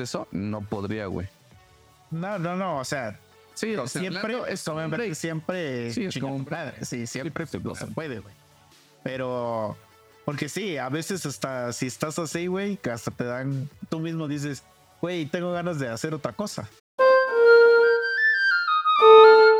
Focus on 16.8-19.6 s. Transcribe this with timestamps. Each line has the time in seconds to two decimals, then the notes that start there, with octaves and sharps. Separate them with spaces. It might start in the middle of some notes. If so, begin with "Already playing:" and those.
16.99 C5 G6
17.32 A#4
17.44 F6
17.66 F6
17.83 G6
18.01 G6
18.18 A6
18.34 G6
18.51 F6
18.68 D#6
18.85 D#6
18.96 D6
19.01 A4 D#6
19.24 F6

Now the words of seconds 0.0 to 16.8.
eso? No podría, güey. No, no, no, o sea, Sí, o sea, siempre, hablando- es siempre, siempre, Sí, es chinga como- tu madre. Sí, siempre Sí, no se puede, güey. Pero, porque sí, a veces hasta si estás así, güey, que hasta te dan, tú mismo dices, güey, tengo ganas de hacer otra cosa.